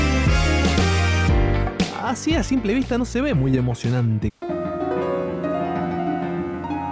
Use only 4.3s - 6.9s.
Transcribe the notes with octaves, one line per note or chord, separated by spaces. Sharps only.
F4
F2 D#4
F2 F4
C#3 F#4
B4
F3
C#5
F2
F2
C#3 D#5
F5
F3
F#5
F2 F#5
F2 F#5
F5
C#3 F#5
F3
F2
F2
A#5
C#3 G#5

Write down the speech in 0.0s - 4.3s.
Así a simple vista no se ve muy emocionante